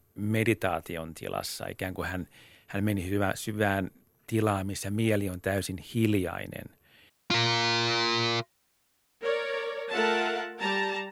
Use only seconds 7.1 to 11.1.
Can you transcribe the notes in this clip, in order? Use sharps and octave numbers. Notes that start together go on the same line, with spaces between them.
F4 A#4
A#4 C#5 D5
A3 F4 A#4 E5 F#5 A5
G3 A5 A#5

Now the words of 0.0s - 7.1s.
meditaation tilassa, ikään kuin hän, hän meni hyvä, syvään tilaa, missä mieli on täysin hiljainen.